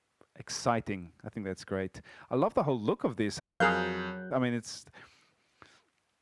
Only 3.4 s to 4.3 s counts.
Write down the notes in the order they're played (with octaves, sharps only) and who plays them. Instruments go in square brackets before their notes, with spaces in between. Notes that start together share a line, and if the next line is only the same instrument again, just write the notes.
[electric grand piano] F2 F#6 G6 [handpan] F#3 [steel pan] G#4 A#4 F5